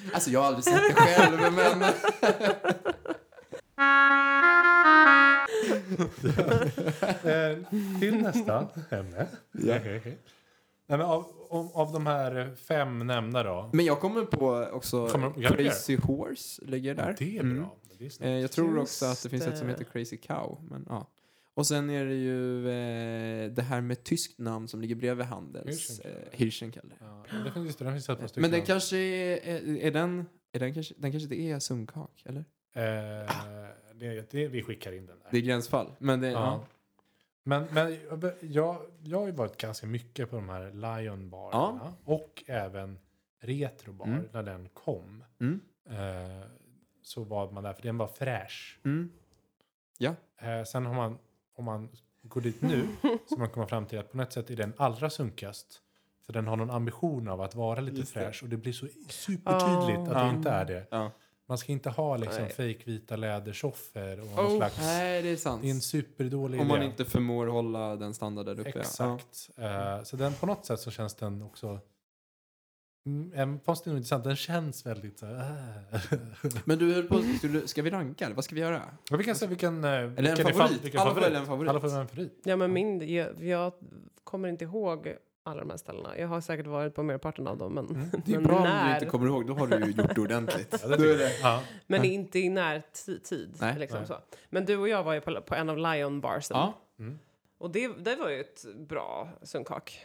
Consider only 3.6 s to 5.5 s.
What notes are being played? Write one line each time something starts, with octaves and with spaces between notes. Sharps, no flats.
C#4
C#4
F4
F4
D#4
C#4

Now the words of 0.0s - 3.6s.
Alltså jag har aldrig sett det själv, men...